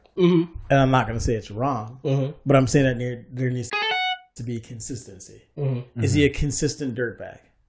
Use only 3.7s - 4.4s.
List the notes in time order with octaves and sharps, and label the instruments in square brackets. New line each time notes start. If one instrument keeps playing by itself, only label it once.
[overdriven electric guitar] G#4
A4
F#5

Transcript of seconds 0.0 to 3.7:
Mm-hmm. and I'm not going to say it's wrong, but I'm saying that there there needs